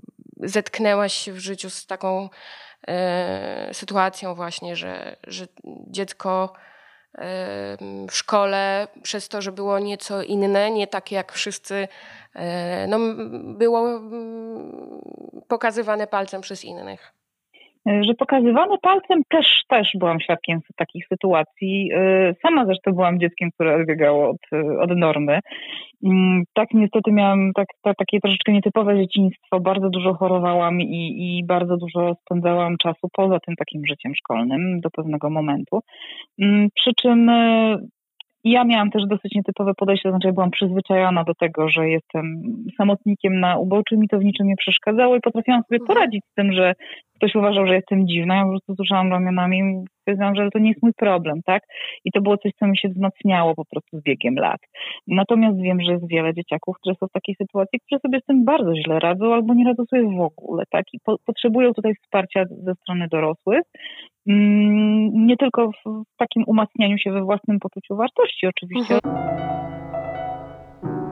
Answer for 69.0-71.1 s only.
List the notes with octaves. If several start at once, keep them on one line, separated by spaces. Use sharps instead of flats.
F2 C#3 E3 F#5
F5
E5
F#5
E5
E5
E5
F#5
D#2 D3 F#3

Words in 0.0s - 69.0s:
zetknęłaś się w życiu z taką e, sytuacją właśnie, że, że dziecko w szkole, przez to, że było nieco inne, nie takie jak wszyscy, e, no, było pokazywane palcem przez innych. E, że pokazywane palcem też, też byłam świadkiem takich sytuacji. E, sama zresztą byłam dzieckiem, które odbiegało od, od normy. Mm, tak niestety miałam tak, tak, takie troszeczkę nietypowe dzieciństwo. Bardzo dużo chorowałam i, i bardzo dużo spędzałam czasu poza tym takim życiem szkolnym do pewnego momentu. Mm, przy czym ja miałam też dosyć nietypowe podejście, to znaczy byłam przyzwyczajona do tego, że jestem samotnikiem na uboczu, mi to w niczym nie przeszkadzało i potrafiłam sobie mhm. poradzić z tym, że ktoś uważał, że jestem dziwna, ja po prostu słyszałam ramionami i stwierdzałam, że to nie jest mój problem, tak? I to było coś, co mi się wzmacniało po prostu z biegiem lat. Natomiast wiem, że jest wiele dzieciaków, które są w takiej sytuacji, które sobie z tym bardzo źle radzą albo nie radzą sobie w ogóle, tak? I po, potrzebują tutaj wsparcia ze strony dorosłych, nie tylko w takim umacnianiu się we własnym poczuciu wartości oczywiście, mhm.